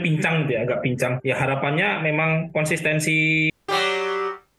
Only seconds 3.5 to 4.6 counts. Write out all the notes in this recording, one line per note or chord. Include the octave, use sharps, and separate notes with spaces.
F#3 G3 G4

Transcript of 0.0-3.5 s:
pincang gitu ya, agak pincang. Ya harapannya memang konsistensi